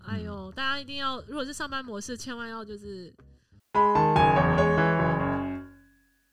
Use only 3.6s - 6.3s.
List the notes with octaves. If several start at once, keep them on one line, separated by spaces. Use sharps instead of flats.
G#3 B5
D#3 A5
F#1 G#5
E2 C#5
G#3 C#5
E3
F#1
F#2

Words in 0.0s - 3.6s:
哎呦，大家一定要，如果是上班模式，千万要就是。